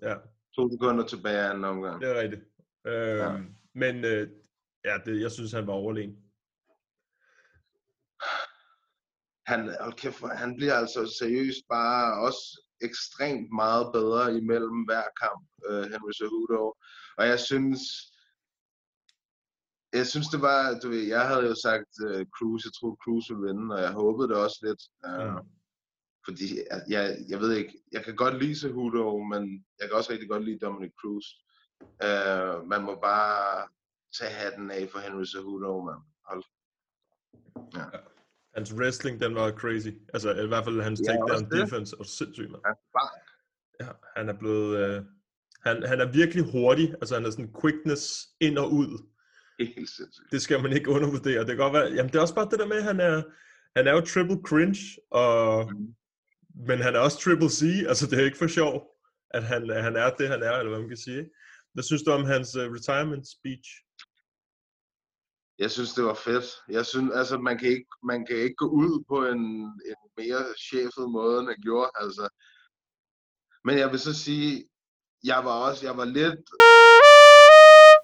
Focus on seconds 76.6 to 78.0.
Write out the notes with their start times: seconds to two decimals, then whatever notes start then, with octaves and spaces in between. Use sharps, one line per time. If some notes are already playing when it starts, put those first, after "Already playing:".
Already playing: A#4
77.01 D5
77.49 D#5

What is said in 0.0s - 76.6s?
Ja, To sekunder tilbage af anden omgang. det er rigtigt. Øh, Ja. Men øh, ja, det, jeg synes, han var overlegen. Han, hold kæft, han bliver altså seriøst bare også ekstremt meget bedre imellem hver kamp, uh, Henry Cejudo. Og jeg synes, jeg synes det var, du ved, jeg havde jo sagt uh, Cruz, jeg troede Cruz ville vinde, og jeg håbede det også lidt. Uh, Ja. Fordi jeg, jeg, jeg ved ikke, jeg kan godt lide Cejudo, men jeg kan også rigtig godt lide Dominic Cruz. Uh, man må bare tage hatten af for Henry Cejudo, man. Hold. Hans wrestling, den var crazy. Altså, i hvert fald hans Ja, takedown defense. Og sindssygt, bare Ja, han er blevet... Øh, han, han er virkelig hurtig. Altså, han er sådan quickness ind og ud. helt sindssygt. Det skal man ikke undervurdere. Det kan godt være... Jamen, det er også bare det der med, at han er... Han er jo triple cringe, og, Mhm. men han er også triple C. Altså, det er ikke for sjov, at han, han er det, han er, eller hvad man kan sige. Hvad synes du om hans uh, retirement speech? Jeg synes, det var fedt. Jeg synes, altså, man kan ikke, man kan ikke gå ud på en, en mere chefet måde, end han gjorde. Altså. Men jeg vil så sige, jeg var også, jeg var lidt,